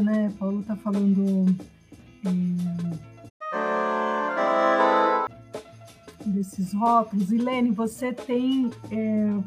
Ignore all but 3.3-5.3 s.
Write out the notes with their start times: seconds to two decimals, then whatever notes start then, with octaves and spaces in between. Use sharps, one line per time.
3.41 D#5
3.52 F#3 A3 D4 C5 D5
4.28 F5
4.36 G#3 C4 E4 D5 E5
4.79 A4 B4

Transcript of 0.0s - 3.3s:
né? Paulo está falando é,